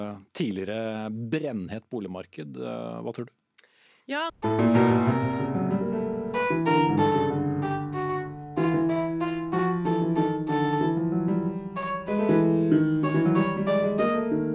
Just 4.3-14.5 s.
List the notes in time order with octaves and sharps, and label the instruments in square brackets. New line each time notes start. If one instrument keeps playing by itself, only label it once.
[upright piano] A2 [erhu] A4
[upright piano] A#2
[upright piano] B2 [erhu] A#4
[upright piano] B2
[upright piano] C3 [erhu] A#4
[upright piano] C3
C#3
F#3
G3
A#3
A3
[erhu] B4
[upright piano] E3
[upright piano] D3 [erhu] A#4
[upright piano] D3
G#2
[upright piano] G2 [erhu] A4
[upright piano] C#3
D3
[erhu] G4
F#4
[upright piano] E3 [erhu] F4
[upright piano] E3
[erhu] E4
F4
[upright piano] F3 [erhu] F#4
[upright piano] E3 [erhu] A4
[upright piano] E3
[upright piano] D#3 [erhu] A4
[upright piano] D3 [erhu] A4
[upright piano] E3
F3
F#3
G3
[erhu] C#5
[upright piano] G#3 [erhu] B4
[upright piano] A3
E3
D#3
[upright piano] D#3 [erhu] C#5
[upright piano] E3
F#3
[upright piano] G3 [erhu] C#5
[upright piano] G3
[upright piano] G#3 [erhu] D5
[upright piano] G#3
[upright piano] A#3 [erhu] D#5
[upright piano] A3
D#3